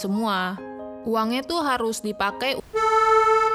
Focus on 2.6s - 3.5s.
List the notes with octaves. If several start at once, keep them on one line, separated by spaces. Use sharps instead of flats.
A4